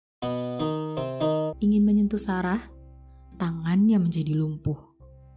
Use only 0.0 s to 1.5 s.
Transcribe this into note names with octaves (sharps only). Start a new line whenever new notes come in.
B2 B3
D#3 D#4
C3 C4
D#3 D#4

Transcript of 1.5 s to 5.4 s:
ingin menyentuh Sarah, tangannya menjadi lumpuh.